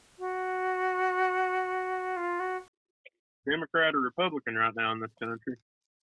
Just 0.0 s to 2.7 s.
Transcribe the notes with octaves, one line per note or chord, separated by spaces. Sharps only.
F#4
F4
F#4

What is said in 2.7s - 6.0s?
Democrat or Republican right now in this country.